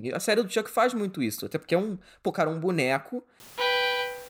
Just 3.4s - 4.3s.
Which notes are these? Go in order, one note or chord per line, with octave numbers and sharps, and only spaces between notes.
B4 G5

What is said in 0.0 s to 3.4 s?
E a série do Chuck faz muito isso. Até porque é um. Pô, cara, um boneco